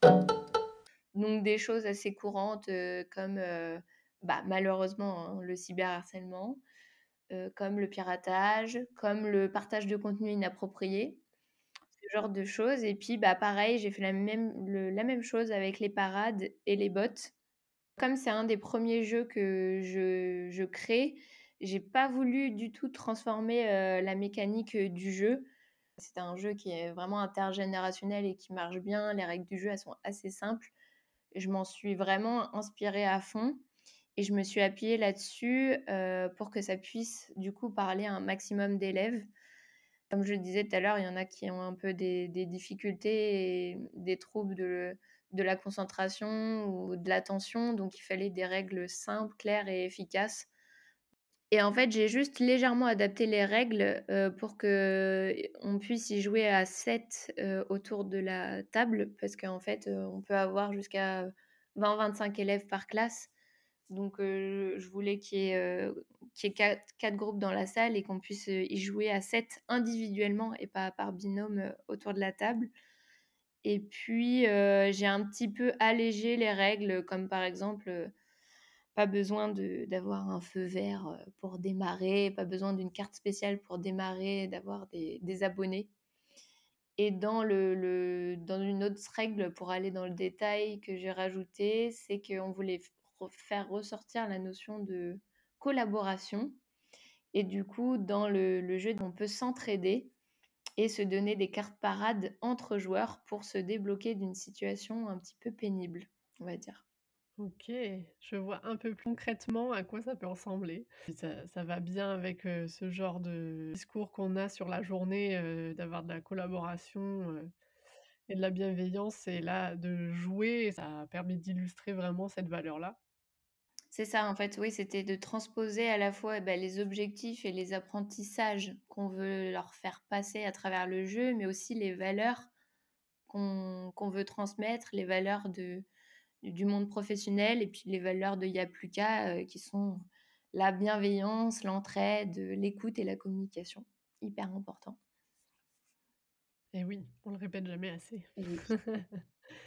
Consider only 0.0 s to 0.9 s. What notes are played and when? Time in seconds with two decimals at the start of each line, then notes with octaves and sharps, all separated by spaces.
0.03 E2 D3 F#3 B4
0.29 A4
0.55 A4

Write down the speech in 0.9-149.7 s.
Donc des choses assez courantes comme bah, malheureusement hein, le cyberharcèlement, comme le piratage, comme le partage de contenu inapproprié, ce genre de choses. Et puis, bah, pareil, j'ai fait la même, la même chose avec les parades et les bots. Comme c'est un des premiers jeux que je, je crée, j'ai pas voulu du tout transformer la mécanique du jeu. C'est un jeu qui est vraiment intergénérationnel et qui marche bien. Les règles du jeu, elles sont assez simples. Je m'en suis vraiment inspirée à fond et je me suis appuyée là-dessus pour que ça puisse du coup parler à un maximum d'élèves. Comme je le disais tout à l'heure, il y en a qui ont un peu des, difficultés et des troubles de, la concentration ou de l'attention, donc il fallait des règles simples, claires et efficaces et en fait, j'ai juste légèrement adapté les règles pour que on puisse y jouer à 7 autour de la table, parce qu'en fait, on peut avoir jusqu'à 20-25 élèves par classe. Donc, je voulais qu'il y ait, 4, groupes dans la salle et qu'on puisse y jouer à 7 individuellement et pas par binôme autour de la table. Et puis, j'ai un petit peu allégé les règles, comme par exemple pas besoin d'avoir un feu vert pour démarrer, pas besoin d'une carte spéciale pour démarrer, d'avoir des, abonnés. Et dans, dans une autre règle, pour aller dans le détail que j'ai rajouté, c'est qu'on voulait faire ressortir la notion de collaboration. Et du coup, dans le, jeu, on peut s'entraider et se donner des cartes parades entre joueurs pour se débloquer d'une situation un petit peu pénible, on va dire. OK, je vois un peu plus concrètement à quoi ça peut ressembler. Ça va bien avec, ce genre de discours qu'on a sur la journée, d'avoir de la collaboration, et de la bienveillance et là, de jouer, ça a permis d'illustrer vraiment cette valeur-là. C'est ça, en fait, oui, c'était de transposer à la fois, eh bah, les objectifs et les apprentissages qu'on veut leur faire passer à travers le jeu, mais aussi les valeurs qu'on veut transmettre, les valeurs de du monde professionnel et puis les valeurs de Yapluka euh, qui sont la bienveillance, l'entraide, l'écoute et la communication. Hyper important. Et oui, on le répète jamais assez.